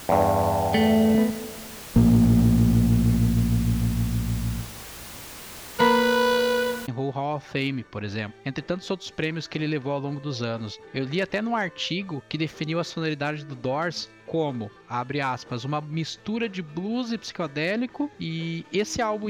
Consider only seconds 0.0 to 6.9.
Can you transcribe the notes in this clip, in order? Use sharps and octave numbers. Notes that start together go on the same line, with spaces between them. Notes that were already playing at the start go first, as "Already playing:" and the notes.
E2 G2
A3
B3
A#1 A2 A#3
A#3 B4 B5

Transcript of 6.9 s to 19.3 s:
and Roll Hall of Fame, por exemplo, entre tantos outros prêmios que ele levou ao longo dos anos. Eu li até num artigo que definiu a sonoridade do Doors como, abre aspas, uma mistura de blues e psicodélico e esse álbum